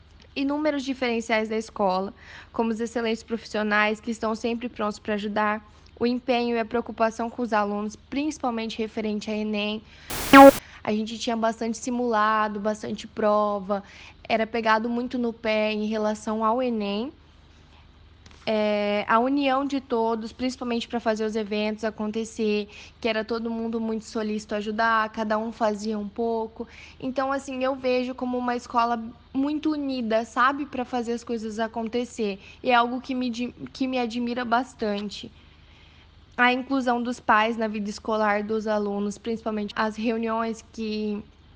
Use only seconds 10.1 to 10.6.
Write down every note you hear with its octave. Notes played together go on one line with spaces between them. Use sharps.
C#4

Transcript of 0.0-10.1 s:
inúmeros diferenciais da escola, como os excelentes profissionais que estão sempre prontos para ajudar, o empenho e a preocupação com os alunos, principalmente referente a Enem.